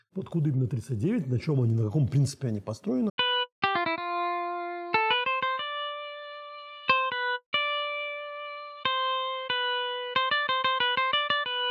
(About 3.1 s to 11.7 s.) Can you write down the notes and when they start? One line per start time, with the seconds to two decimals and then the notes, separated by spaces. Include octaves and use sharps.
3.19 B4
3.64 G4
3.75 F4
3.86 E4
3.98 F4
4.94 A4
5.11 B4
5.26 C5
5.42 C5
5.59 D5
6.89 C5
7.12 B4
7.54 D5
8.85 C5
9.50 B4
10.16 C5
10.31 D5
10.49 C5
10.64 C5
10.80 B4
10.97 C5
11.13 D5
11.30 D5
11.46 B4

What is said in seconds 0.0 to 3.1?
Откуда именно 39, на чем они, на каком принципе они построены?